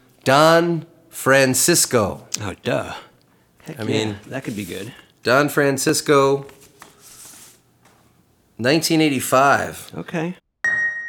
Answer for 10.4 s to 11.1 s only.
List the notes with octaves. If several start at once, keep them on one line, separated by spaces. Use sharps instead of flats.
A#6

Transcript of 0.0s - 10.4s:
Don Francisco. oh, duh. Heck I mean- yeah, that could be good. Don Francisco, 1985, Okay.